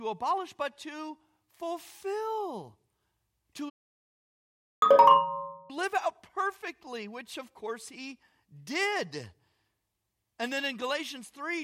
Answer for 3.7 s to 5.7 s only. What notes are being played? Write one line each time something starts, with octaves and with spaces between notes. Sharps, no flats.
D#6
C#5
A#5
C6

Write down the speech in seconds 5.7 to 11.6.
live out perfectly, which of course he did. And then in Galatians 3